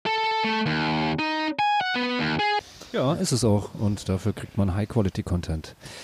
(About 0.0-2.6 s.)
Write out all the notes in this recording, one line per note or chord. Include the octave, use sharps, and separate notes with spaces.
A4
A3
D#2
D#4
G#5
F#5
B3
D#2
G#4